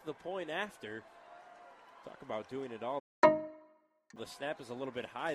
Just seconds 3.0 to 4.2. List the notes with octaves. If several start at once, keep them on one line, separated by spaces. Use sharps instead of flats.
D#4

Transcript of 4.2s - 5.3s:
The snap is a little bit high.